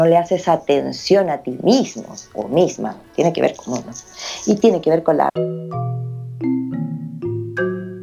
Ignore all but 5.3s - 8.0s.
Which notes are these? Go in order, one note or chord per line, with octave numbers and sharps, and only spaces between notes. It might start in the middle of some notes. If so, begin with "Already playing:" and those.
E3 F#4 B4 D#5
B2 F5 D6
C4 E4
D#3 E3 A#3
A2 F4
F#3 F#4 C5 D6 G6 G#6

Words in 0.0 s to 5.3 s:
le haces atención a ti mismo o misma. Tiene que ver con uno. Y tiene que ver con la